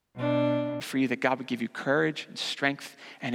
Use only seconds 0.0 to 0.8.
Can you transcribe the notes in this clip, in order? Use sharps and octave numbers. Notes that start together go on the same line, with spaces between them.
B2 D4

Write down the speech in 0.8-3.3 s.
for you that God would give you courage and strength and